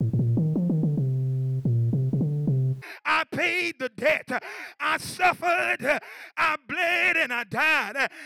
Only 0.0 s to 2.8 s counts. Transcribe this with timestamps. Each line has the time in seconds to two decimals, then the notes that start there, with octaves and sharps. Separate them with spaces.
0.01 A2
0.13 A2
0.19 A#2
0.37 D#3
0.56 F3
0.70 D#3
0.83 D3
0.97 C3
1.65 A#2
1.93 C3
2.13 C3
2.21 D3
2.47 C3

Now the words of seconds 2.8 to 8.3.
I paid the debt. I suffered. I bled and I died.